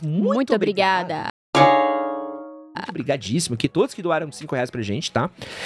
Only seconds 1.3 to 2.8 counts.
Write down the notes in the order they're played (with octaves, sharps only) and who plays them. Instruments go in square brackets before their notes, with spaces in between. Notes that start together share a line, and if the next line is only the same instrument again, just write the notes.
[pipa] D3 G#4 [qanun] D#4 C#5 F5